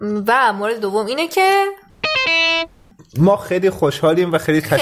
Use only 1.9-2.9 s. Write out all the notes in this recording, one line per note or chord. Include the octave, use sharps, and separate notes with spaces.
D#5
C5
E4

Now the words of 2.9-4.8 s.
ما خیلی خوشحالیم و خیلی, خیلی.